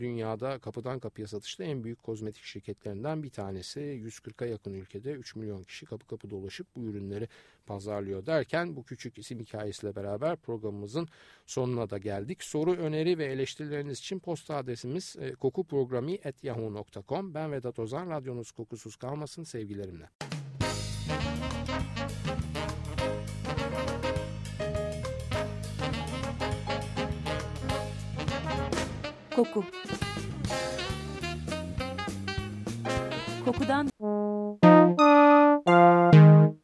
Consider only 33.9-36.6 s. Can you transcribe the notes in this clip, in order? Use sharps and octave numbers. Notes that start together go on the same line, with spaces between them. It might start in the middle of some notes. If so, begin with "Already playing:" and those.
G#3
F3 D#4
D4 D#6
F3 F5
D#3 G#3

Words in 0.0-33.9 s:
dünyada kapıdan kapıya satışta en büyük kozmetik şirketlerinden bir tanesi. 140'a yakın ülkede 3 milyon kişi kapı kapı dolaşıp bu ürünleri pazarlıyor derken bu küçük isim hikayesiyle beraber programımızın sonuna da geldik. Soru, öneri ve eleştirileriniz için posta adresimiz e, kokuprogrami.yahoo.com. Ben Vedat Ozan, radyonuz kokusuz kalmasın sevgilerimle. Koku Kokudan